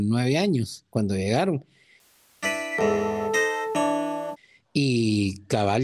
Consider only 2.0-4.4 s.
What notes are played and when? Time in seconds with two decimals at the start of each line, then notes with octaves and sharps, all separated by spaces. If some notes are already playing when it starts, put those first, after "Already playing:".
2.43 D4 E4 B4 B6
2.79 E2 G#2 A4
3.34 D#4 C5 D#5
3.75 E3 D4 C#5